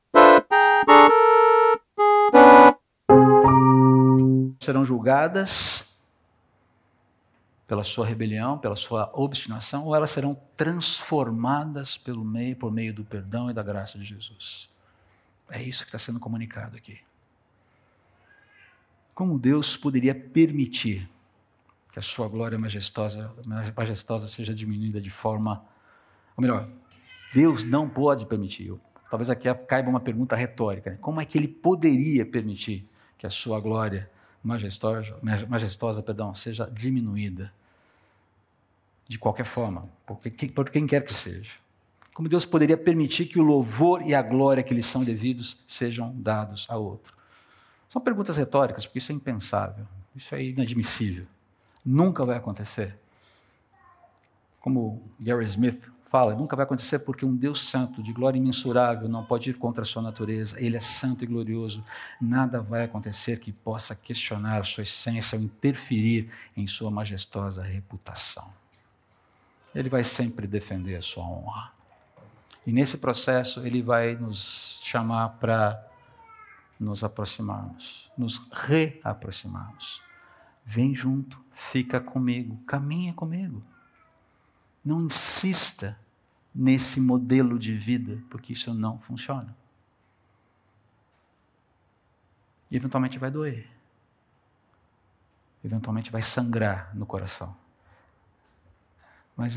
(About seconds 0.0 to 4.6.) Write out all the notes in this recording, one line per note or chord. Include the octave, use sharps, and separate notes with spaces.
D4 F4 A4 B4 C5 E5
G#4 G5 A#5
D4 G#4 A4 A#5 C#6
A4 A#4
G#4
B3 C#4 D4 B4
C3 C4 G#4
C3 A#5 D6